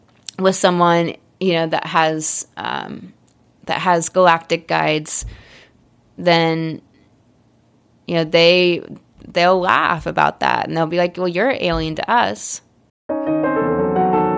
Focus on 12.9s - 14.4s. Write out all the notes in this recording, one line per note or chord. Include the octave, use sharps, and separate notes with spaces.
C#4 D#4 D#5
D#3 D#4 D#5
C4 C#4 C5
A4
E2
A4
F#3 A4
F#3 F#4 F#5
D#3 A4 A5